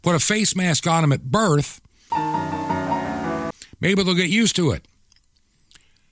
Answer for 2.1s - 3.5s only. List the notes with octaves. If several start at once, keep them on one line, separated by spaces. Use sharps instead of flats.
A#5
D#3 A5
F#2 A#5
D#3 A5
F#2 A#5
D2 A#5
D2
E3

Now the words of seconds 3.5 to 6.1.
maybe they'll get used to it.